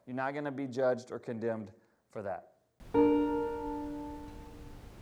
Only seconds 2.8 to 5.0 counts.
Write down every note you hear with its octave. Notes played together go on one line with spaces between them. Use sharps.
D4 A#4